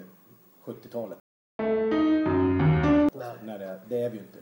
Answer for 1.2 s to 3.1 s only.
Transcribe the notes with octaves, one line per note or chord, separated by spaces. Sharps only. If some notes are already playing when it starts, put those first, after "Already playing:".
A3
D#4
F#2
D#2
D4